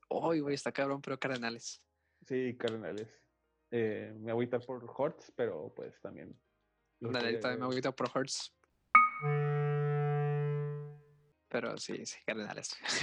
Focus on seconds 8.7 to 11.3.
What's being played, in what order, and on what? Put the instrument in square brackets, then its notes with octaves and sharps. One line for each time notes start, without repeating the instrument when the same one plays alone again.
[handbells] D#6 C#7
[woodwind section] D3